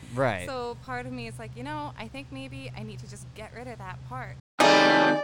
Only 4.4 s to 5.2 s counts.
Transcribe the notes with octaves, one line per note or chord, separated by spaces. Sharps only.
C3 D#3 G3 A3 C#4 D#4 G#4 D5